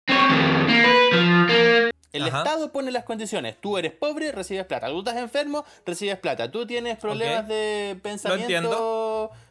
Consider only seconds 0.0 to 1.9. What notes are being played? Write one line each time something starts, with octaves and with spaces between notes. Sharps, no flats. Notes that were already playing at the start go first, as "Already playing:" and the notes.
C4 C#5
F2 D#3
A#3
B4
F3
A#3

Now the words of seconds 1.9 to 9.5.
El Ajá. Estado pone las condiciones. Tú eres pobre, recibes plata. Tú estás enfermo, recibes plata. Tú tienes problemas de pensamiento,